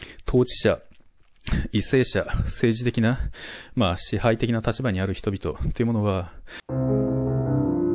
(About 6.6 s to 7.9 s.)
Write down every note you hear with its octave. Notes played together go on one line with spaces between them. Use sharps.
C2 C5
G#3
C2
C2
G2
F3